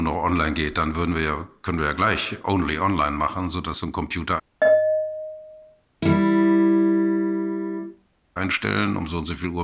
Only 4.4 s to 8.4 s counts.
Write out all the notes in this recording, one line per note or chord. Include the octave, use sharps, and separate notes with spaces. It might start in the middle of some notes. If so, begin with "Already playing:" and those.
D#5
G3 E4